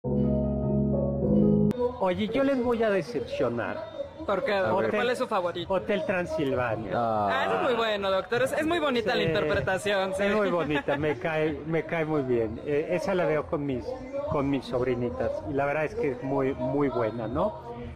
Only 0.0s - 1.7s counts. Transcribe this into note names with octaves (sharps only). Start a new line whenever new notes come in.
C#2 B2 B4
D#5
D#5
C#2 B2 D#5
C#5
G#1 G#2 E3 B4
G#4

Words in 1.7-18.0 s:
Oye, yo les voy a decepcionar. ¿Por qué? Hotel- ¿Cuál es su favorito? Hotel Transilvania. Ah, eso es muy bueno, doctor. Es, es muy bonita la Sí. interpretación. sí. Es muy bonita, me cae, me cae muy bien. Eh, esa la veo con mis, con mis sobrinitas y la verdad es que es muy, muy buena, ¿no?